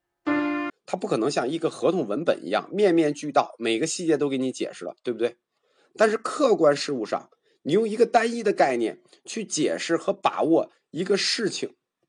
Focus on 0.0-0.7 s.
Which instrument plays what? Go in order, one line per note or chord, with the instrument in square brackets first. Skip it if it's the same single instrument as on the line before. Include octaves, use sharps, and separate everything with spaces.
[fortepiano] D4 [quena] F4